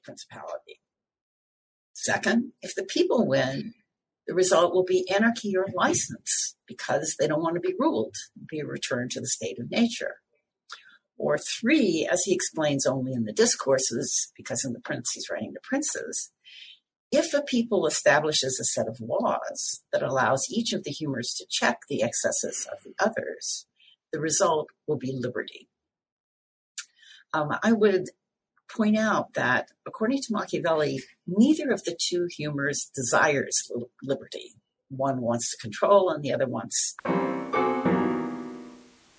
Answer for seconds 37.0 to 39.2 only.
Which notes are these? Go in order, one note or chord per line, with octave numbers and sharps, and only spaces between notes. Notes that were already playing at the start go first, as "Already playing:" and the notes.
E3 G3 A#3 C4 C#4
B2 C4 F#4 G#4 A4 D6
B2 D#3 E3 F#3 G3 A#3